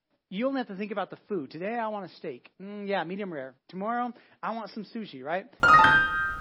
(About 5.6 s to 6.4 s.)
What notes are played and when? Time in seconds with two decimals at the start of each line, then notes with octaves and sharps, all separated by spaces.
5.63 F6
5.68 D#6
5.74 A#6
5.79 A5
5.84 G6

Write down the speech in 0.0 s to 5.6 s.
You only have to think about the food. Today, I want a steak. Mm, yeah, medium rare. Tomorrow, I want some sushi, right?